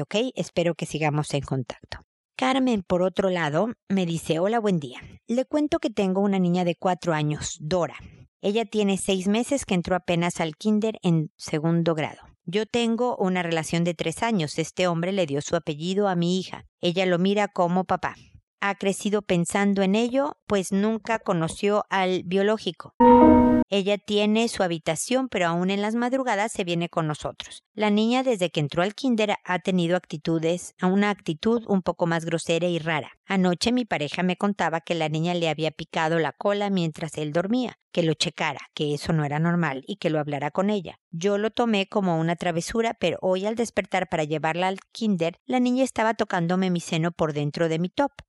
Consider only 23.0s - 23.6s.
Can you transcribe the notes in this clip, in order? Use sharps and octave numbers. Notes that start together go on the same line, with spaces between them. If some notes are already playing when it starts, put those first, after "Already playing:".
Already playing: B3 A#5
D#4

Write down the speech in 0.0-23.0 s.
¿ok? Espero que sigamos en contacto. Carmen, por otro lado, me dice, hola, buen día. Le cuento que tengo una niña de cuatro años, Dora. Ella tiene seis meses que entró apenas al kinder en segundo grado. Yo tengo una relación de tres años. Este hombre le dio su apellido a mi hija. Ella lo mira como papá ha crecido pensando en ello, pues nunca conoció al biológico.